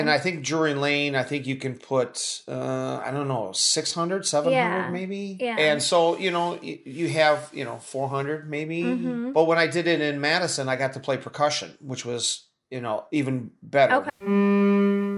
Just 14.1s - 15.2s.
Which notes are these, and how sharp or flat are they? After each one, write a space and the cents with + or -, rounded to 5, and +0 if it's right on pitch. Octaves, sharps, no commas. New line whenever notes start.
G3 +40